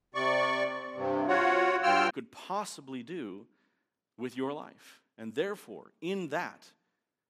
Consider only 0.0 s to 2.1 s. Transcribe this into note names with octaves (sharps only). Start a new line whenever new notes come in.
C3 D5 C#6
G2 C3
F4 F#4 C#5 F#5
G2 F4 G5 E6 F6